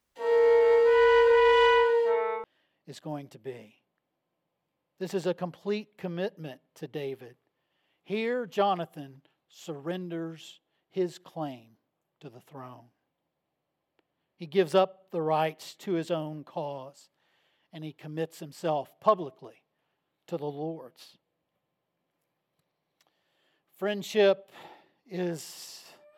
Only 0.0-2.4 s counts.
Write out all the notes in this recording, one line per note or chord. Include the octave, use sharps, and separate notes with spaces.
A3 A#4
B4
B4
A3